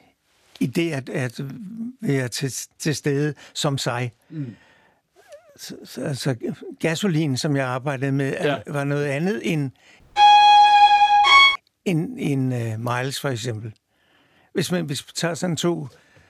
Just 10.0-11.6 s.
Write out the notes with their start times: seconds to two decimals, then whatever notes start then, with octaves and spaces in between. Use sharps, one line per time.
10.16 G#5
11.24 C#6